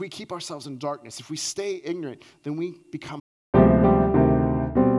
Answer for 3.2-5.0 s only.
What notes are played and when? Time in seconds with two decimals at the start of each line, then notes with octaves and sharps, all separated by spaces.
3.54 D2 C3 F3 G3 G#3 B3 G4
3.83 G3 G4
4.14 D2 C3 D#3
4.75 B2 G3 C4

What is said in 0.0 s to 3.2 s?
we keep ourselves in darkness, if we stay ignorant, then we become